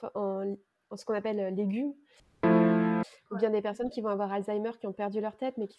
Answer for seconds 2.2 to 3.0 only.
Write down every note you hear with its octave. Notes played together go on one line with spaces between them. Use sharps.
F3 A3 E4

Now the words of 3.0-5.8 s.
ou bien des personnes qui vont avoir Alzheimer, qui ont perdu leur tête, mais qui